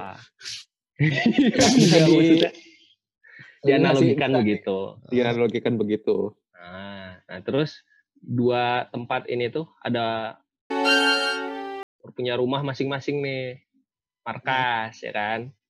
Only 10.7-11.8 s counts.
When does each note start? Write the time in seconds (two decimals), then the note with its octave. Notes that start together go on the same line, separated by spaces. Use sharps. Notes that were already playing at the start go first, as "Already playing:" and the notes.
Already playing: C#4 F#4 A4
10.84 F6 G6
11.52 G4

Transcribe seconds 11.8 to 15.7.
punya rumah masing-masing nih markas ya kan